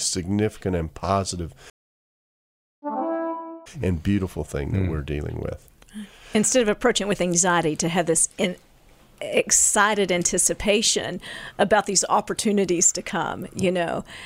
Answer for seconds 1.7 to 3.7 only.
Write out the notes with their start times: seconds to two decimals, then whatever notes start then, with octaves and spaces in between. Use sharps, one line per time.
2.85 D4
2.90 A3
2.95 C4
3.00 E4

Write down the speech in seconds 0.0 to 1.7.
significant and positive